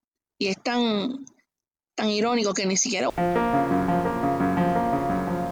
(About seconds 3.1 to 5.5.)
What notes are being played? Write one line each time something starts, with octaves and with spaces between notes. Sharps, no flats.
F3
A#3
C#3
F#2
F3
A#3
C#3
F#2
F3
A#3
C#3
F#2
F3